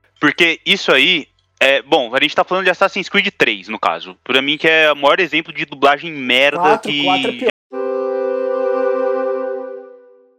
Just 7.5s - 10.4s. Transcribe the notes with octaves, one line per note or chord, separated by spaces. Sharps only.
C4 G4 B4